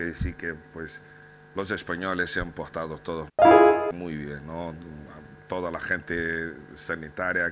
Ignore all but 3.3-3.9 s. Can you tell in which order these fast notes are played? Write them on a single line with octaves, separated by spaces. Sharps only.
D#5 F5 E4 F4 G#4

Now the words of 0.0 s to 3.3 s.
decir que pues los españoles se han portado todos